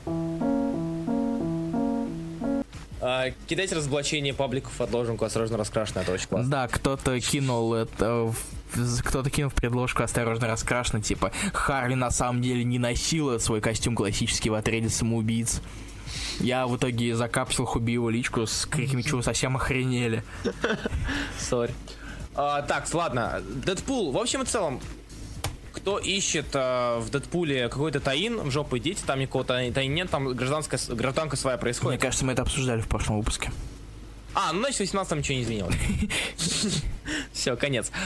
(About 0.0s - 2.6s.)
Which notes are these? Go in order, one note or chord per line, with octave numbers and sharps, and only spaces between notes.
E3
A#3 C#4
E3
A#3 C#4
E3
A#3 C#4
E3
A#3 C#4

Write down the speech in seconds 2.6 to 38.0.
А, кидайте разоблачение пабликов, отложенку, осторожно раскрашено, это очень классно. Да, кто-то кинул это кто-то кинул в предложку осторожно раскрашено, типа Харли на самом деле не носила свой костюм классический в отряде самоубийц. Я в итоге закапсил Хубиеву личку с криками, чего совсем охренели. Сори. А, так, ладно, Дэдпул. В общем и целом, кто ищет а, в Дэдпуле какой-то таин, в жопу идите, там никакого таи- таина нет, там гражданская, гражданка своя Мне происходит. кажется, мы это обсуждали в прошлом выпуске. А, ну значит, в 18 ничего не изменилось. Все, конец.